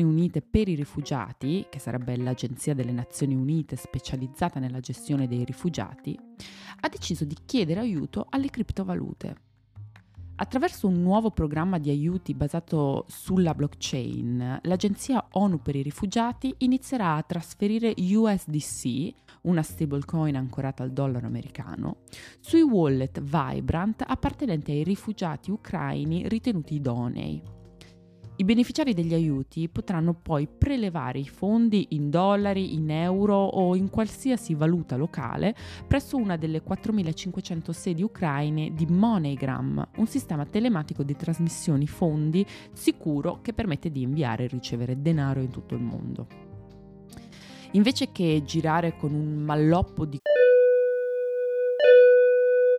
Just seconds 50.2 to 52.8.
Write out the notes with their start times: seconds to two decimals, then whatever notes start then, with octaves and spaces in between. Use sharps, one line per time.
50.26 D5
50.36 B4
51.80 D5
51.84 B4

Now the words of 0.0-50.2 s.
Unite per i rifugiati, che sarebbe l'agenzia delle Nazioni Unite specializzata nella gestione dei rifugiati, ha deciso di chiedere aiuto alle criptovalute. Attraverso un nuovo programma di aiuti basato sulla blockchain, l'Agenzia ONU per i rifugiati inizierà a trasferire USDC, una stablecoin ancorata al dollaro americano, sui wallet Vibrant appartenenti ai rifugiati ucraini ritenuti idonei. I beneficiari degli aiuti potranno poi prelevare i fondi in dollari, in euro o in qualsiasi valuta locale presso una delle 4.500 sedi ucraine di MoneyGram, un sistema telematico di trasmissioni fondi sicuro che permette di inviare e ricevere denaro in tutto il mondo. Invece che girare con un malloppo di